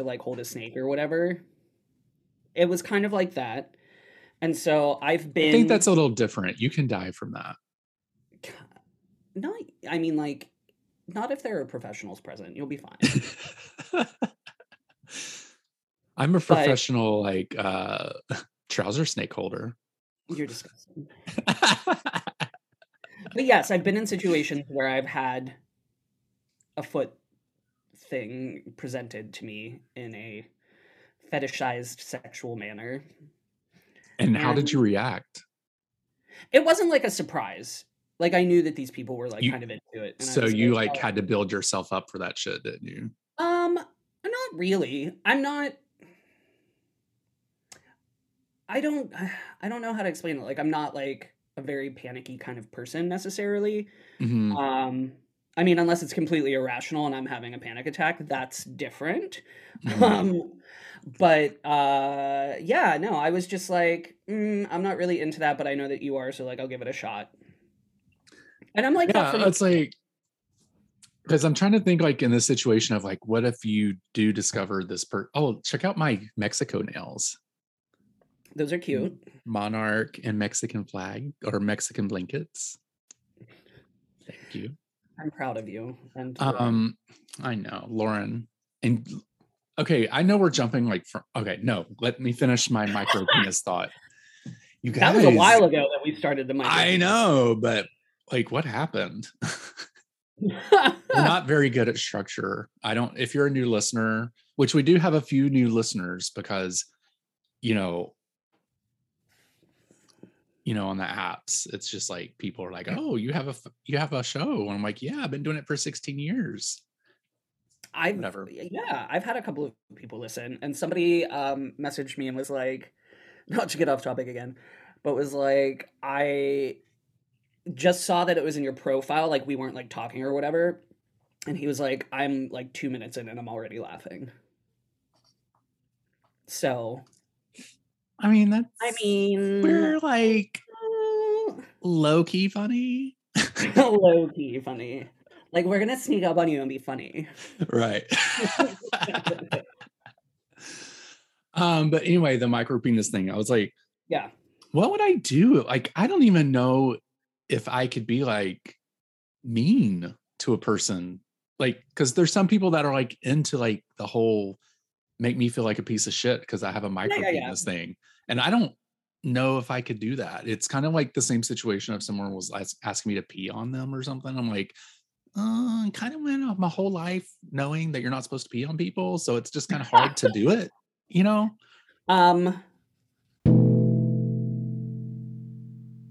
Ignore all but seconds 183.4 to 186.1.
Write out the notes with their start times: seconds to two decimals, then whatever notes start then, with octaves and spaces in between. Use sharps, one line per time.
183.46 B2 E3 A3 D#4